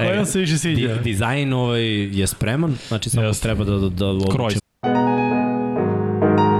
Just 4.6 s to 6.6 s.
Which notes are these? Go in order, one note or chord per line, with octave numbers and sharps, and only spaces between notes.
B2 G#3 B3 F#5
A#5
G#5
G#5
B2 G#3 B3
G#2 D#3 F#3
G#2 D#3 F#3
A#5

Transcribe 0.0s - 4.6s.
koji vam se više sviđa. Di, dizajn ovaj je spreman, znači samo Jeste. treba da, da, da odlučimo